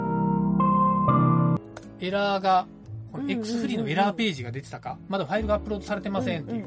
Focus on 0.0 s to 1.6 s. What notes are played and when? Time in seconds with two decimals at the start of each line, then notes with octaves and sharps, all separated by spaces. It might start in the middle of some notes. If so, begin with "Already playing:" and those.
Already playing: C2 C3 E3 G3 A#3 A#4
0.60 C5
1.08 C3 E3 A#3 D4 D5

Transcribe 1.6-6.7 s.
エラーが、この X フリーのエラーページが出てたか、まだファイルがアップロードされてませんっていう。